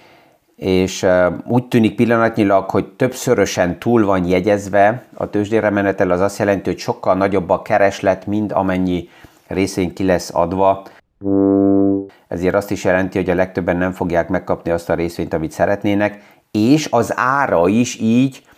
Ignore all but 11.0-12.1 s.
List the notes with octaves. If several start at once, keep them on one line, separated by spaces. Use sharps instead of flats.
G2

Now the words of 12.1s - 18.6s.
ezért azt is jelenti, hogy a legtöbben nem fogják megkapni azt a részvényt, amit szeretnének, és az ára is így